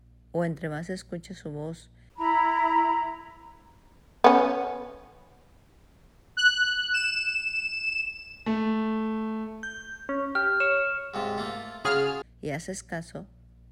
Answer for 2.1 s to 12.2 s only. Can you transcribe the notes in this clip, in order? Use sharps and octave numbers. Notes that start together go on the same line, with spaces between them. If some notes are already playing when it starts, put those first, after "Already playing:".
E4 A#5 B5
B3 C#4
F#6
E7
A3
G6
C#4
G4 F6
C#5 E7
G#2 C3 F4
A3 A#3 F4
C#3 F4 F#4 G#4 F6